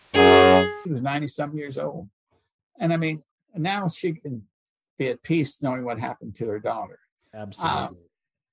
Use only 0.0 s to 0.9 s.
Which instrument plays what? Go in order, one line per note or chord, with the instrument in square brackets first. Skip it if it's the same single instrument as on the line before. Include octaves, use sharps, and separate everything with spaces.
[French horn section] F#2 [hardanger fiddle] G#4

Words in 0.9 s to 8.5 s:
was 90 some years old. And I mean, now she can be at peace knowing what happened to her daughter. absolutely.